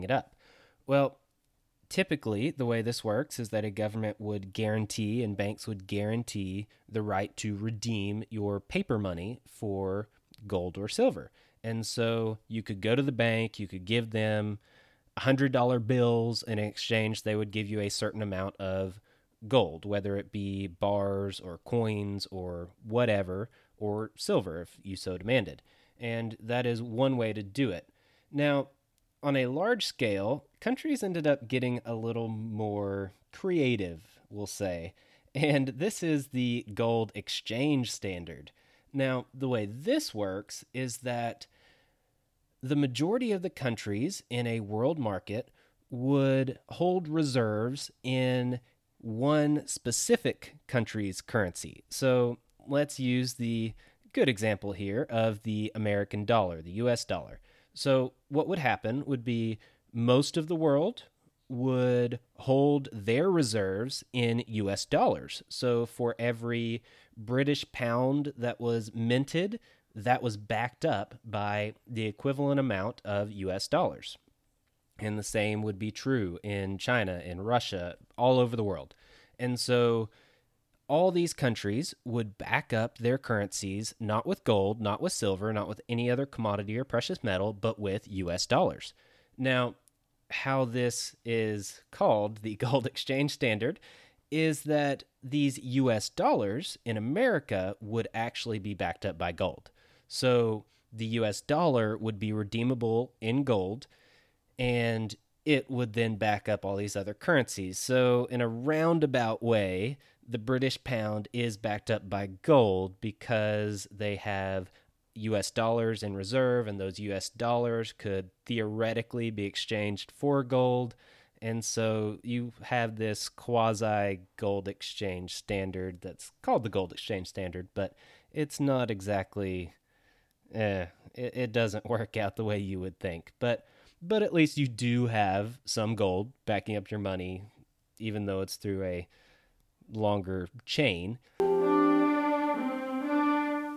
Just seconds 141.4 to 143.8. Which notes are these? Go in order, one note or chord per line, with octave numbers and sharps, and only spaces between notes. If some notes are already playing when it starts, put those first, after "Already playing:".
Already playing: F3 C4 G4
D4
C4
D4